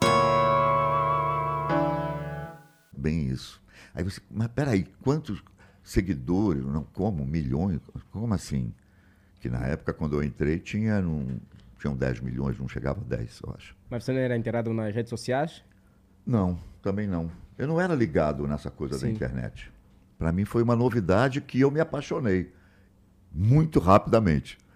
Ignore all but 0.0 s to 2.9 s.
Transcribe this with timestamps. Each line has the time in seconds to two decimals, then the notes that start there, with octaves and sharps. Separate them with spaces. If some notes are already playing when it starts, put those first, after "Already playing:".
0.02 D2 A#2 E4 C#5 C#6
1.69 E3 D4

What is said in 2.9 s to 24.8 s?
Bem isso. Aí você, mas peraí, quantos seguidores? Não, como? Milhões? Como assim? Que na época, quando eu entrei, tinha um, tinham 10 milhões, não chegava a 10, eu acho. Mas você não era inteirado nas redes sociais? Não, também não. Eu não era ligado nessa coisa da Sim. internet. Para mim foi uma novidade que eu me apaixonei muito rapidamente.